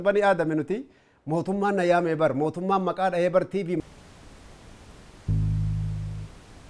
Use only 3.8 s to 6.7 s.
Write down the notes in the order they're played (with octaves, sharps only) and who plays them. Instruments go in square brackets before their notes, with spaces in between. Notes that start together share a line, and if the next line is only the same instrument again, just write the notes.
[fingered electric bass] G#1